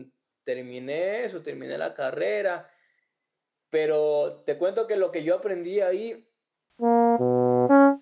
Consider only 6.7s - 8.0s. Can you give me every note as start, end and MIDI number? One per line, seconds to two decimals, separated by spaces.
6.82 7.17 58
7.19 7.67 47
7.69 7.89 61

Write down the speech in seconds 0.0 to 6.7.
terminé eso, terminé la carrera. Pero te cuento que lo que yo aprendí ahí,